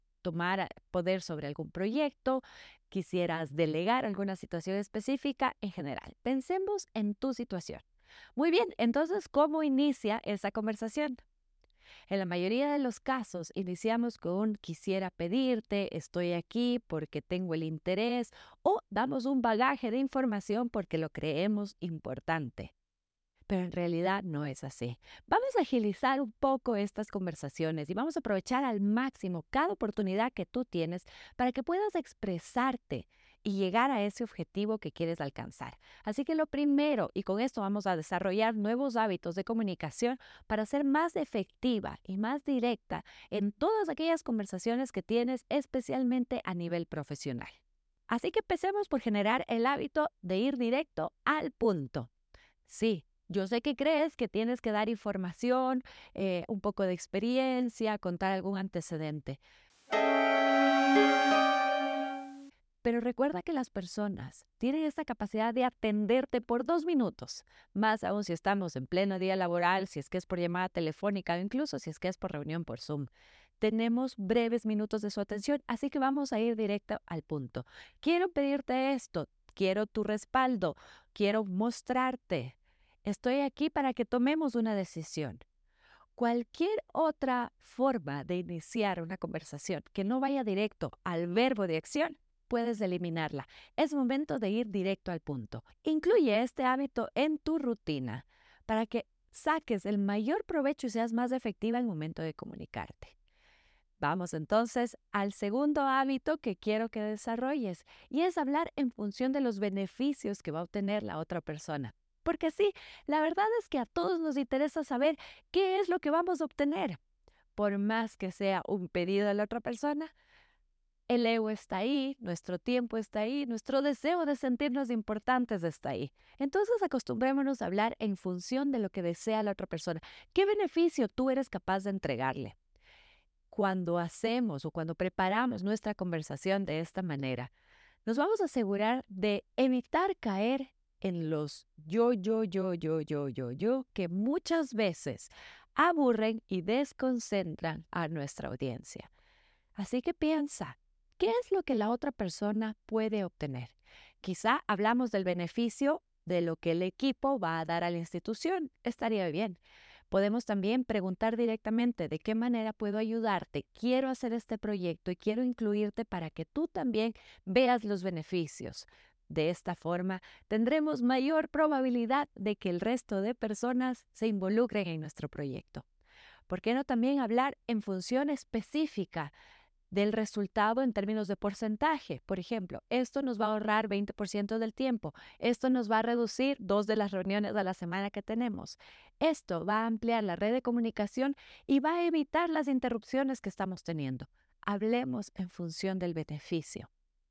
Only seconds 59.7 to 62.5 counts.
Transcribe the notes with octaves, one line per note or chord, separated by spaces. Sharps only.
C#4 G#4 A4 D#5 E5 G5
G#4 D5
D#5 D6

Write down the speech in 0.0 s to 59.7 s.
tomar poder sobre algún proyecto, quisieras delegar alguna situación específica en general. Pensemos en tu situación. Muy bien, entonces, ¿cómo inicia esa conversación? En la mayoría de los casos iniciamos con quisiera pedirte, estoy aquí porque tengo el interés o damos un bagaje de información porque lo creemos importante pero en realidad no es así. Vamos a agilizar un poco estas conversaciones y vamos a aprovechar al máximo cada oportunidad que tú tienes para que puedas expresarte y llegar a ese objetivo que quieres alcanzar. Así que lo primero, y con esto vamos a desarrollar nuevos hábitos de comunicación para ser más efectiva y más directa en todas aquellas conversaciones que tienes, especialmente a nivel profesional. Así que empecemos por generar el hábito de ir directo al punto. Sí, yo sé que crees que tienes que dar información, eh, un poco de experiencia, contar algún antecedente,